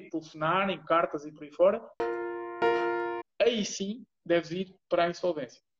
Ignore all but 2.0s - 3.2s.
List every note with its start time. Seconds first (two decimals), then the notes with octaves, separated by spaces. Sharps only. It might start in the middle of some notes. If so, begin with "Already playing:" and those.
Already playing: F4 A#4
2.62 F4 A#4